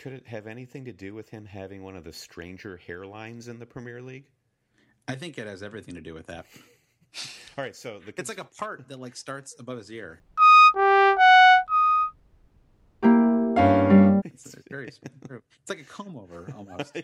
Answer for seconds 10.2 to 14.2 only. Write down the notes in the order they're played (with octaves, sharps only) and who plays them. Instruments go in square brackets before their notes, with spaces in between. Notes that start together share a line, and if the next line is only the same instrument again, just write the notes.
[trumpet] D#6
G4
F#5
D#6
[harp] A#3 E4 G4
[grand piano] G2 C#4 F5
[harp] G3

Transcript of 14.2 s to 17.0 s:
It's, very, it's like a comb over almost.